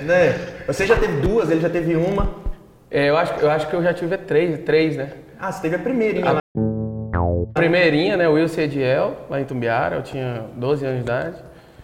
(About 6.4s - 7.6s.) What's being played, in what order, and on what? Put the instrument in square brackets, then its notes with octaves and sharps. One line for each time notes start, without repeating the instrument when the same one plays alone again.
[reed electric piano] D#2 A2
[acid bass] F2